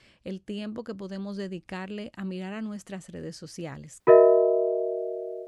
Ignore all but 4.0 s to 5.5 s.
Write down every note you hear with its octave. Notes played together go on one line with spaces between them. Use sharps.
F#4 A#4 D#5 E5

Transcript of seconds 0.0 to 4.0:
el tiempo que podemos dedicarle a mirar a nuestras redes sociales.